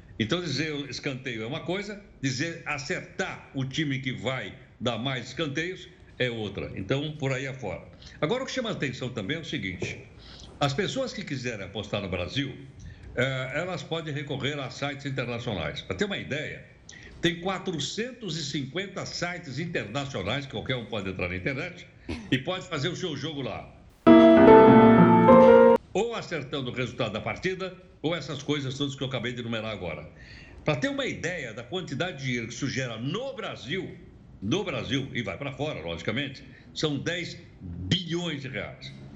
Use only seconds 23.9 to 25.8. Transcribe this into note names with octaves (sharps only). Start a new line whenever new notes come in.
A#3 E4
C2
A4
A#2
F3
A#3 C5
A#4